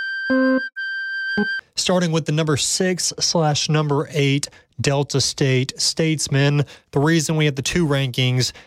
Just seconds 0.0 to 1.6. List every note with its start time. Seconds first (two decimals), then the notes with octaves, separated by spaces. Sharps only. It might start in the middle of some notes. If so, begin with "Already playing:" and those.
Already playing: G6
0.30 C4
0.76 G6
1.38 G#3